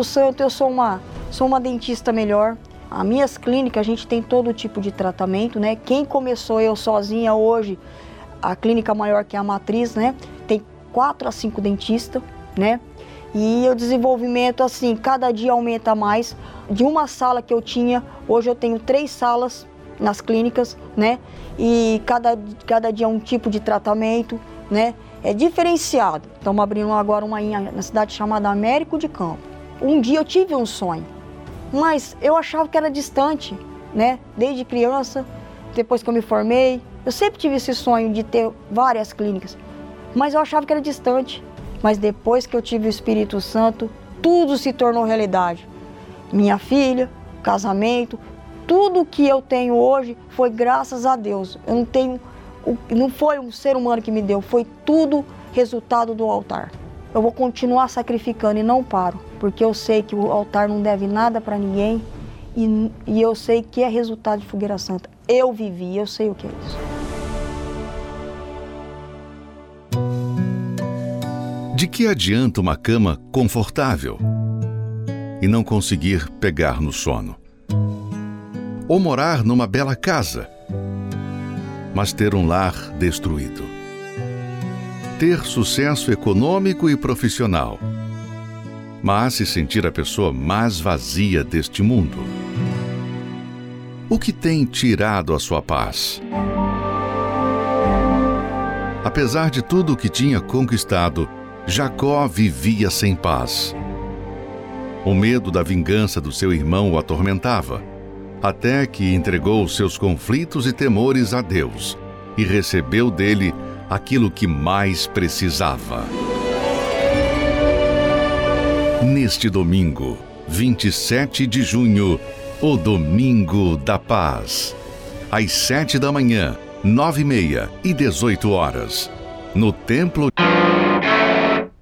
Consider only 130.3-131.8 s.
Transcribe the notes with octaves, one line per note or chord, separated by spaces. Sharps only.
G2 F3
F#2 A3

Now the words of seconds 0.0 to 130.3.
Santo eu sou uma, sou uma dentista melhor. As minhas clínicas a gente tem todo tipo de tratamento, né? Quem começou eu sozinha hoje, a clínica maior que é a matriz, né? Tem quatro a cinco dentistas, né? E o desenvolvimento, assim, cada dia aumenta mais. De uma sala que eu tinha, hoje eu tenho três salas nas clínicas, né? E cada, cada dia um tipo de tratamento, né? É diferenciado. Estamos abrindo agora uma na cidade chamada Américo de Campo. Um dia eu tive um sonho, mas eu achava que era distante, né? Desde criança, depois que eu me formei, eu sempre tive esse sonho de ter várias clínicas, mas eu achava que era distante. Mas depois que eu tive o Espírito Santo, tudo se tornou realidade. Minha filha, casamento, tudo que eu tenho hoje foi graças a Deus. Eu não tenho, não foi um ser humano que me deu, foi tudo resultado do altar. Eu vou continuar sacrificando e não paro, porque eu sei que o altar não deve nada para ninguém e, e eu sei que é resultado de fogueira santa. Eu vivi, eu sei o que é isso. De que adianta uma cama confortável e não conseguir pegar no sono? ou morar numa bela casa, mas ter um lar destruído. Ter sucesso econômico e profissional, mas se sentir a pessoa mais vazia deste mundo. O que tem tirado a sua paz? Apesar de tudo o que tinha conquistado, Jacó vivia sem paz. O medo da vingança do seu irmão o atormentava até que entregou seus conflitos e temores a Deus e recebeu dele aquilo que mais precisava. Neste domingo, 27 de junho, o Domingo da Paz. Às sete da manhã, nove e meia e dezoito horas, no Templo